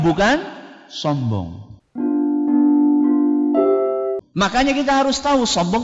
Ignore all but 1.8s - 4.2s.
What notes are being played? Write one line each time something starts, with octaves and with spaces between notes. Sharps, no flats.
B3 D4 F4
B3 D4 F4
B3 D4 F4
G4 C5 E5 A5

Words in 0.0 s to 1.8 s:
bukan sombong.